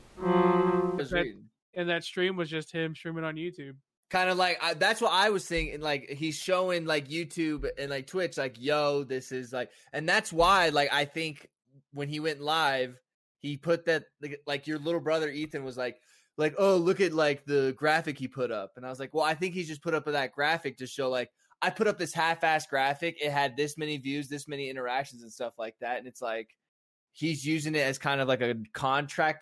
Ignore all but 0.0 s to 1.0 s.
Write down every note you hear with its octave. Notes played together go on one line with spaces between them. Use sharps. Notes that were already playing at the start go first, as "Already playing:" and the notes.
F3 F#3